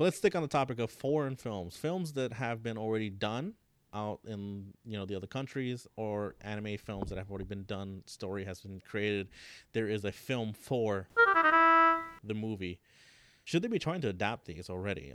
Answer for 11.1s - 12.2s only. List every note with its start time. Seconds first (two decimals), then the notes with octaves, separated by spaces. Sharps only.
11.18 A#4
11.26 G4
11.35 E4
11.44 D#4
11.52 E4